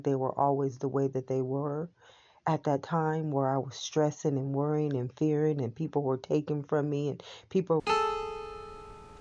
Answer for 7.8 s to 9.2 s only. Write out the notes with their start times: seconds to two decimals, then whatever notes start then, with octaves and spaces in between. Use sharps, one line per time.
7.87 G#4 A4